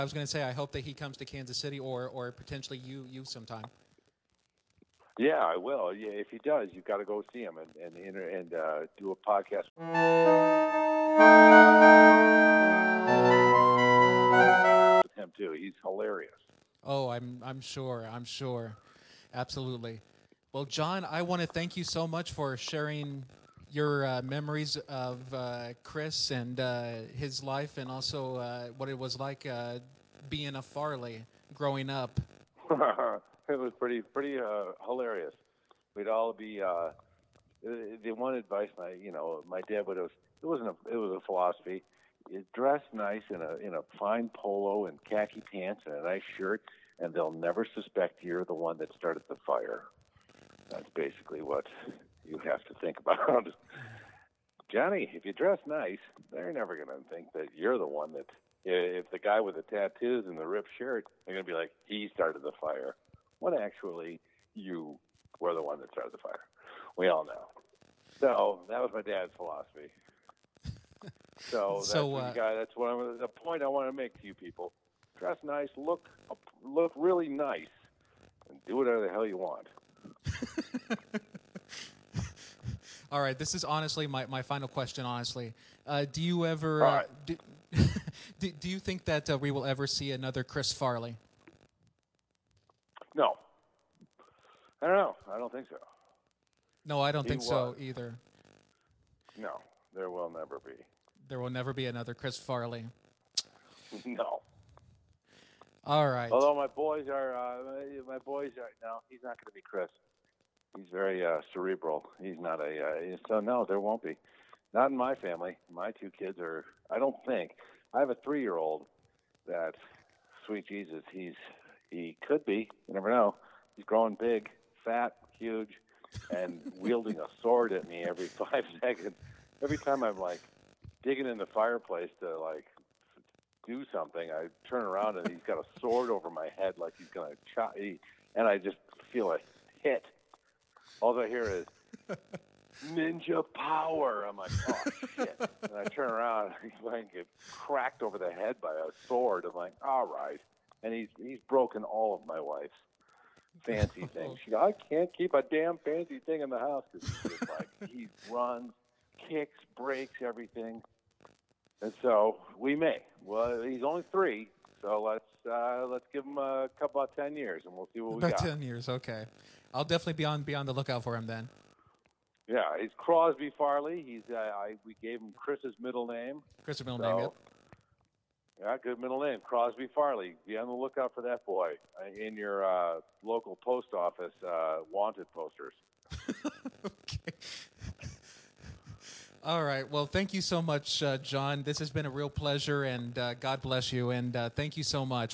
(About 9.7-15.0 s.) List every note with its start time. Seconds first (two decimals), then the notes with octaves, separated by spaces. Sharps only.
9.78 E3
9.94 A5
10.25 D#4
10.71 D#4
11.18 A3 G5
11.51 F#5
11.66 D#4
11.81 G5
12.13 A3
12.60 F#3
13.07 B2 A5
13.24 A5
13.30 B5
13.54 B2 C6
13.77 B5
14.01 F#3 B5
14.32 F#5
14.40 G5
14.47 F#3 F#5
14.64 E5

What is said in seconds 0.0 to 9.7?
I was going to say. I hope that he comes to Kansas City, or or potentially you you sometime. Yeah, I will. Yeah, if he does, you've got to go see him and and and uh, do a podcast